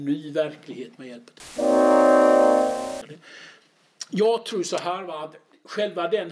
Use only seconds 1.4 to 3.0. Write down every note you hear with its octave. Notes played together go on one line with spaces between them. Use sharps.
A#3 C4 D#4 F#4 C#5 D5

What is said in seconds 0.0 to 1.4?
ny verklighet med hjälp